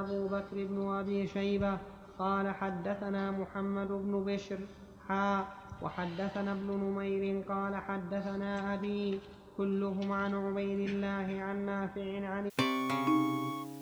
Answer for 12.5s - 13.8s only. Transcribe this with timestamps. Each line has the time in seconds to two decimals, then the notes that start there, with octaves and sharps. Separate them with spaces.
12.59 C3 D5 C#6
12.90 C#3
13.07 D#4